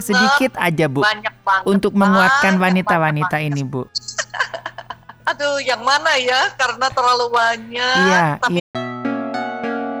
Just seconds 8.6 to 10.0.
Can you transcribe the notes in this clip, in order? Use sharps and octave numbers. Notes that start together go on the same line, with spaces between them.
B2 E5
A#3 C#4
B2 F#5
A#3 C#4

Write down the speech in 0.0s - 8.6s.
Sedikit aja, Bu Banyak banget. untuk menguatkan wanita-wanita ini, Bu. Aduh, yang mana ya? Karena terlalu banyak. Iya, Tapi